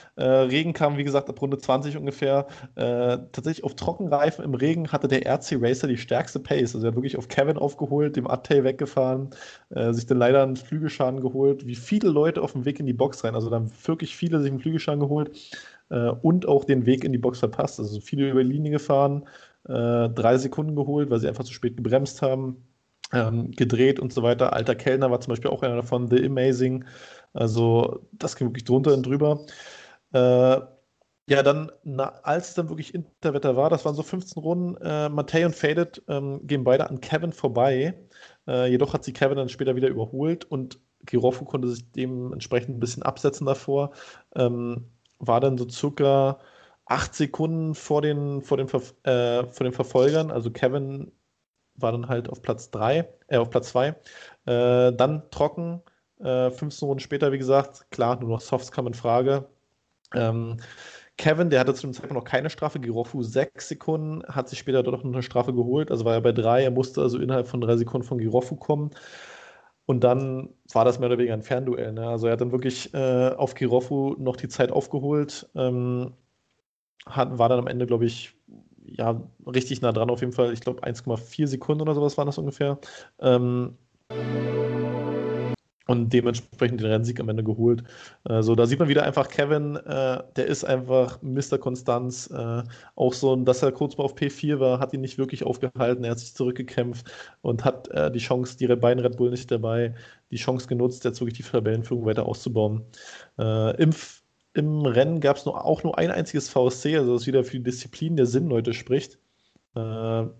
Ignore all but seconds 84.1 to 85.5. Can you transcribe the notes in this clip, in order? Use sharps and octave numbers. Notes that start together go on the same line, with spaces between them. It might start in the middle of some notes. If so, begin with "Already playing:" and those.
Already playing: B2 A3 D4 A4
B4
A4
B4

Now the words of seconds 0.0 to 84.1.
Äh, Regen kam, wie gesagt, ab Runde 20 ungefähr. Äh, tatsächlich auf Trockenreifen im Regen hatte der RC Racer die stärkste Pace. Also er hat wirklich auf Kevin aufgeholt, dem Attay weggefahren, äh, sich dann leider einen Flügelschaden geholt. Wie viele Leute auf dem Weg in die Box rein. Also dann wirklich viele sich einen Flügelschaden geholt äh, und auch den Weg in die Box verpasst. Also viele über die Linie gefahren, äh, drei Sekunden geholt, weil sie einfach zu spät gebremst haben ähm, gedreht und so weiter. Alter Kellner war zum Beispiel auch einer davon, The Amazing. Also das ging wirklich drunter und drüber. Äh, ja, dann, na, als es dann wirklich Interwetter war, das waren so 15 Runden, äh, Matei und Faded ähm, gehen beide an Kevin vorbei. Äh, jedoch hat sie Kevin dann später wieder überholt und Giroffu konnte sich dementsprechend ein bisschen absetzen davor. Ähm, war dann so circa acht Sekunden vor den, vor den, äh, vor den Verfolgern. Also Kevin war dann halt auf Platz 3, äh, auf Platz 2. Äh, dann trocken, äh, 15 Runden später, wie gesagt, klar, nur noch Softs kam in Frage. Ähm, Kevin, der hatte zu dem Zeitpunkt noch keine Strafe, Girofu sechs Sekunden, hat sich später doch noch eine Strafe geholt, also war er bei drei, er musste also innerhalb von drei Sekunden von Girofu kommen. Und dann war das mehr oder weniger ein Fernduell. Ne? Also er hat dann wirklich äh, auf Girofu noch die Zeit aufgeholt, ähm, hat, war dann am Ende, glaube ich, ja, richtig nah dran auf jeden Fall. Ich glaube 1,4 Sekunden oder sowas waren das ungefähr. Ähm,